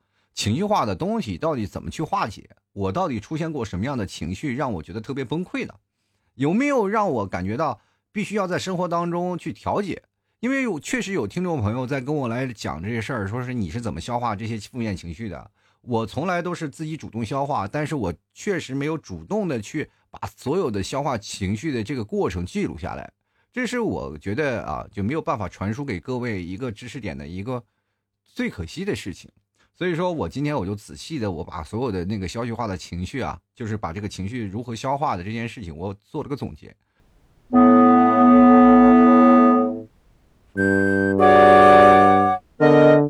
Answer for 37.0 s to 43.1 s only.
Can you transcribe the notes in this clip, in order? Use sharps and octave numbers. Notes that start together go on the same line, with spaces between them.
A2 B3
G2 G6
F#4 G#4 C#5 D5 F#5 D6
D3 B3 A#4 D#5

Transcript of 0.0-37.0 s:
情绪化的东西到底怎么去化解？我到底出现过什么样的情绪让我觉得特别崩溃的？有没有让我感觉到必须要在生活当中去调节？因为有确实有听众朋友在跟我来讲这些事儿，说是你是怎么消化这些负面情绪的？我从来都是自己主动消化，但是我确实没有主动的去。把所有的消化情绪的这个过程记录下来，这是我觉得啊就没有办法传输给各位一个知识点的一个最可惜的事情。所以说我今天我就仔细的我把所有的那个消息化的情绪啊，就是把这个情绪如何消化的这件事情，我做了个总结。